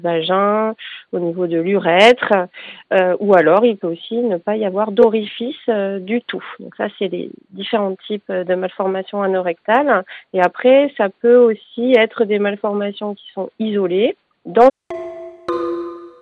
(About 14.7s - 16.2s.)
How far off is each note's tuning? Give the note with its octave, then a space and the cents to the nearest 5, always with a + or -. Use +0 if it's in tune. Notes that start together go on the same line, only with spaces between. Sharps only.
F4 +10 E5 +0
F4 -25 B4 +0 D#6 -45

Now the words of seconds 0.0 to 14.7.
vagin, au niveau de l'urètre, euh, ou alors il peut aussi ne pas y avoir d'orifice euh, du tout. Donc ça, c'est les différents types de malformations anorectales. Et après, ça peut aussi être des malformations qui sont isolées dans